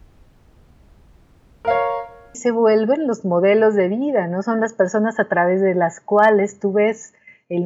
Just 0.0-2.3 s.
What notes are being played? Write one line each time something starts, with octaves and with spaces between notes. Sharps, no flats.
A#4 C#5 F5